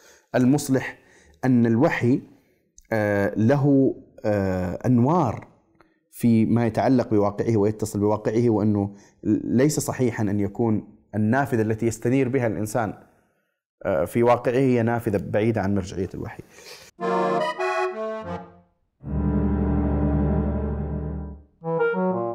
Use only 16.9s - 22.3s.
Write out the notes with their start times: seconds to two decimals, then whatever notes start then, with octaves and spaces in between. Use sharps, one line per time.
17.01 D#3 F#3 A#3 F4
17.39 D#5 B5
17.59 F#4 E5 G#5
17.93 A3
18.23 F#2 F3
19.05 D2 A#2 D3 D#3 G3 G#3
21.64 E3
21.79 A#4
21.95 F#3
22.13 A#2